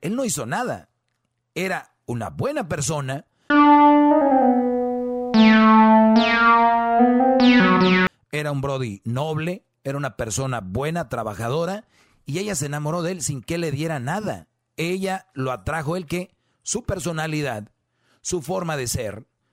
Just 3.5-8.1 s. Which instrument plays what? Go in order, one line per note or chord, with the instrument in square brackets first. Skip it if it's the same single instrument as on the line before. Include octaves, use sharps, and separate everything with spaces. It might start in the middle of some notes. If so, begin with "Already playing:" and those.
Already playing: [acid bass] D4
D#4
C#4
C4
B3
A3
A#3
B3
C4
B3
F#3
F#3